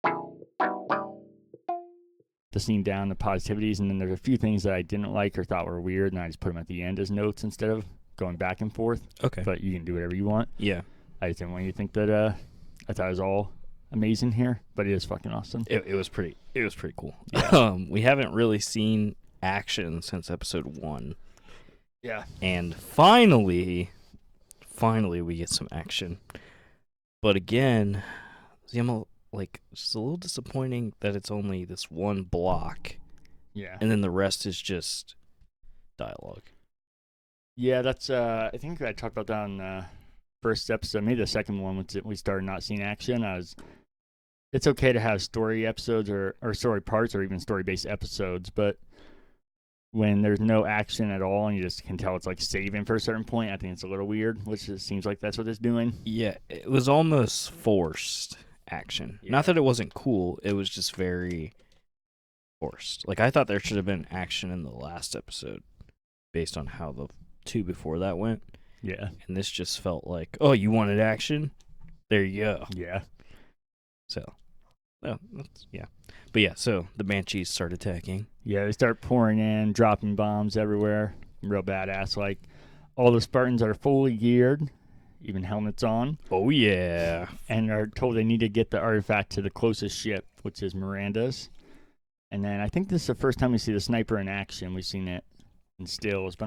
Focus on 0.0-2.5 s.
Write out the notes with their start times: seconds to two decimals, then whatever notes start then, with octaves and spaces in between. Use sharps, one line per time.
0.04 F2 A#2 D3 E4 G#4 A4
0.60 G3 B3 D#4 E4 F#4
0.90 D2 A2 G3 D5 D#5
1.69 F4